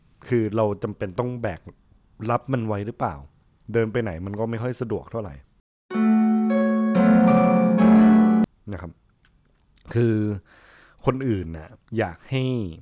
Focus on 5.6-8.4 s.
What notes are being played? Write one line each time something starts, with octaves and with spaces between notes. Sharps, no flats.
A3 F#4
C#5
F3 F#3 A3 B3
C#3 D6
G2 F#3 A3 G#5 C#6
D4 B4